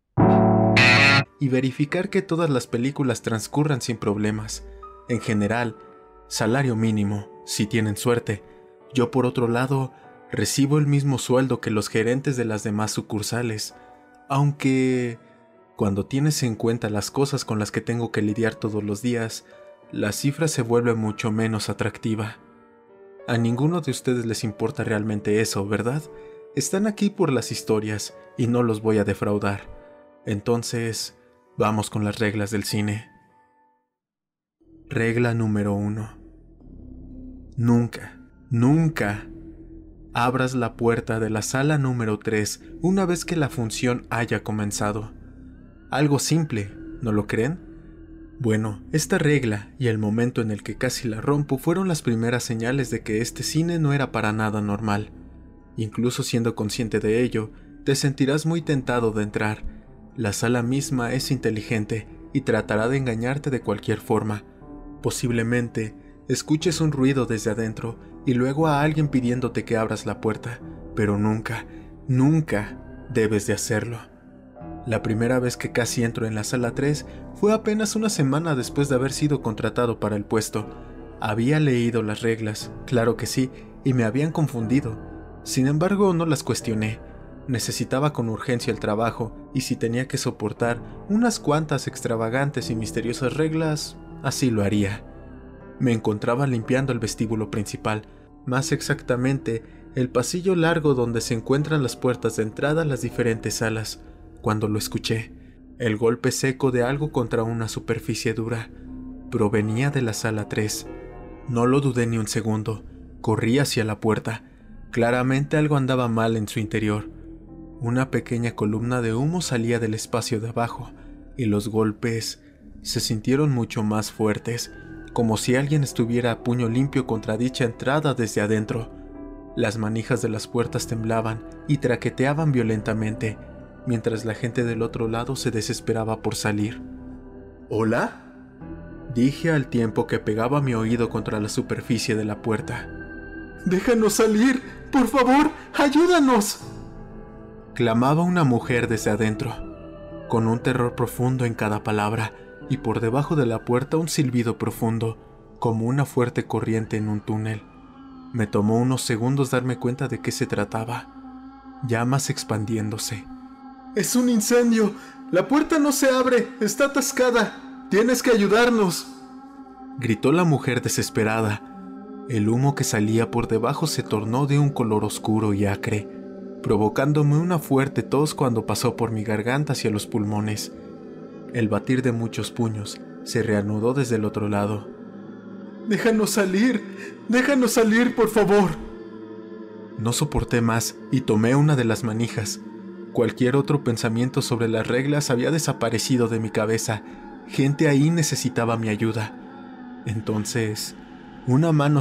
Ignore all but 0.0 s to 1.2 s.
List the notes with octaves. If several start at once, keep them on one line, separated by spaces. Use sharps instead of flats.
A1 A2 F#3
B2
C#3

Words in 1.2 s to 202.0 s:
y verificar que todas las películas transcurran sin problemas. En general, salario mínimo, si tienen suerte, yo por otro lado, recibo el mismo sueldo que los gerentes de las demás sucursales, aunque cuando tienes en cuenta las cosas con las que tengo que lidiar todos los días, la cifra se vuelve mucho menos atractiva. A ninguno de ustedes les importa realmente eso, ¿verdad? Están aquí por las historias y no los voy a defraudar. Entonces, vamos con las reglas del cine. Regla número uno. Nunca Nunca abras la puerta de la sala número 3 una vez que la función haya comenzado. Algo simple, ¿no lo creen? Bueno, esta regla y el momento en el que casi la rompo fueron las primeras señales de que este cine no era para nada normal. Incluso siendo consciente de ello, te sentirás muy tentado de entrar. La sala misma es inteligente y tratará de engañarte de cualquier forma. Posiblemente escuches un ruido desde adentro y luego a alguien pidiéndote que abras la puerta, pero nunca, nunca debes de hacerlo. La primera vez que casi entro en la sala 3 fue apenas una semana después de haber sido contratado para el puesto. Había leído las reglas, claro que sí, y me habían confundido. Sin embargo, no las cuestioné. Necesitaba con urgencia el trabajo, y si tenía que soportar unas cuantas extravagantes y misteriosas reglas, así lo haría me encontraba limpiando el vestíbulo principal, más exactamente el pasillo largo donde se encuentran las puertas de entrada a las diferentes salas, cuando lo escuché. El golpe seco de algo contra una superficie dura provenía de la sala 3. No lo dudé ni un segundo. Corrí hacia la puerta. Claramente algo andaba mal en su interior. Una pequeña columna de humo salía del espacio de abajo, y los golpes se sintieron mucho más fuertes como si alguien estuviera a puño limpio contra dicha entrada desde adentro. Las manijas de las puertas temblaban y traqueteaban violentamente, mientras la gente del otro lado se desesperaba por salir. ¿Hola? Dije al tiempo que pegaba mi oído contra la superficie de la puerta. ¡Déjanos salir! ¡Por favor! ¡Ayúdanos! Clamaba una mujer desde adentro, con un terror profundo en cada palabra y por debajo de la puerta un silbido profundo, como una fuerte corriente en un túnel. Me tomó unos segundos darme cuenta de qué se trataba. Llamas expandiéndose. ¡Es un incendio! ¡La puerta no se abre! ¡Está atascada! ¡Tienes que ayudarnos! Gritó la mujer desesperada. El humo que salía por debajo se tornó de un color oscuro y acre, provocándome una fuerte tos cuando pasó por mi garganta hacia los pulmones. El batir de muchos puños se reanudó desde el otro lado. Déjanos salir, déjanos salir, por favor. No soporté más y tomé una de las manijas. Cualquier otro pensamiento sobre las reglas había desaparecido de mi cabeza. Gente ahí necesitaba mi ayuda. Entonces, una mano